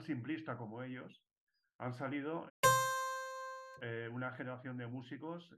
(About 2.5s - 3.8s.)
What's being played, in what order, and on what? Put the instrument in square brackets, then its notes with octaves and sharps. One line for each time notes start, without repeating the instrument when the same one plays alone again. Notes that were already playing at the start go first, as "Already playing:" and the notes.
[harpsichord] C5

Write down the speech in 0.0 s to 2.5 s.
simplista como ellos, han salido